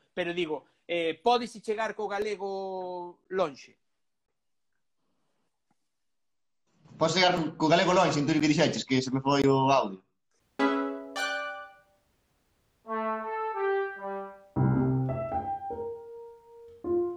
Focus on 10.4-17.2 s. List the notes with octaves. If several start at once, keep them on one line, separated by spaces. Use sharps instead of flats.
C#4 G#4 B4 E5
D5 G5 D6 F#6
A3
A4
G4
G3
C2
C3
E5
G5
A#4
F4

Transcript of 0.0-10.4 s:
pero digo, eh, podese chegar co galego lonxe? Podes chegar co galego lonxe, en que dixeches, que se me foi o audio.